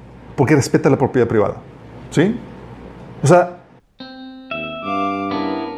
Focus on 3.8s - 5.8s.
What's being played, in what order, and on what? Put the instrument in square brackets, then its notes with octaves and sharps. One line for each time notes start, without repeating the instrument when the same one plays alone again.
[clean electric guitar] C4
[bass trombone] D#2 [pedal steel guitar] E5
[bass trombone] G2 [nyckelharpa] F5 D6
[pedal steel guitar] B3 E4 [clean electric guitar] C#4 D4 [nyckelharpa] A#4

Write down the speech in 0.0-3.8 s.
porque respeta la propiedad privada. ¿Sí? O sea,